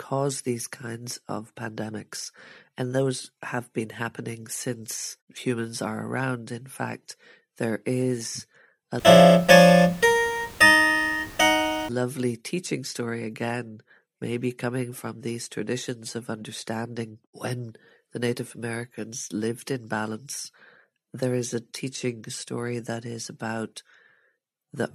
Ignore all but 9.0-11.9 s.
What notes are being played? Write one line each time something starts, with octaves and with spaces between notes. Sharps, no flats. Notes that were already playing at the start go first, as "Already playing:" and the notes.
C#3 F3 D4 E4
F3 D4 C#5 G#5 A5
A#4
D#4 D#5 A5
D#4 F#5